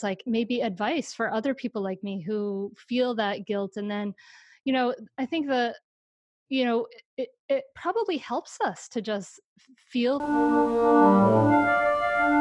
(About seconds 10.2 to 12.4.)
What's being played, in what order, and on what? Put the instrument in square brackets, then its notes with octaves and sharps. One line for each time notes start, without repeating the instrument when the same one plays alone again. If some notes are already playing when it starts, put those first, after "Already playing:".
Already playing: [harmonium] D4
A#3
A#3
A#3
D4
G3
A2
D4
F5
D5
D5
F5
D4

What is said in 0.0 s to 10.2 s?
like maybe advice for other people like me who feel that guilt and then you know, I think that you know it, it probably helps us to just feel